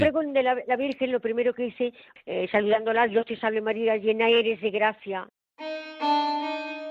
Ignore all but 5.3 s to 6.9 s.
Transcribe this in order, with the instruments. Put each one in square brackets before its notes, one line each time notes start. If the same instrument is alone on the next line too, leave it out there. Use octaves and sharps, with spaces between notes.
[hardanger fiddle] D#4
D4
D#4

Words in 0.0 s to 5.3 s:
pregón de la, Virgen, lo primero que hice, eh, saludándola, Dios te salve María, llena eres de gracia,